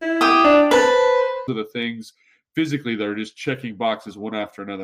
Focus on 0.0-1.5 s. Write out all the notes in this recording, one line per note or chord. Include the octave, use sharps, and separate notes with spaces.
E4
G4 G5 D#6
D4
B4 C5 A5